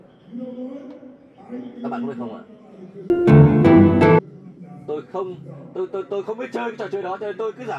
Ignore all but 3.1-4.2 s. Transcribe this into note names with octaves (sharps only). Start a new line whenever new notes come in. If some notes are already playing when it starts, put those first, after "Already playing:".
Already playing: F4
E2 D3 A3
G2 E3 B3 E4
E3 B3 E4 A4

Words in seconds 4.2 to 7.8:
Tôi không, tôi tôi tôi không biết chơi cái trò chơi đó, cho nên tôi cứ giả